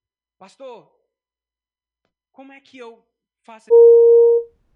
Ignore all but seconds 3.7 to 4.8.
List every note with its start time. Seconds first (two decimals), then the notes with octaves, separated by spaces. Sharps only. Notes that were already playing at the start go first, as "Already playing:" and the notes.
Already playing: A#4